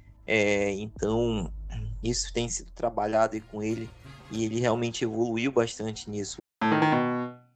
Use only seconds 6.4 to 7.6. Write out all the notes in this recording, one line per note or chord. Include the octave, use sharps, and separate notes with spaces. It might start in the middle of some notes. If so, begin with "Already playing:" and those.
A2
D#3
D#3
B2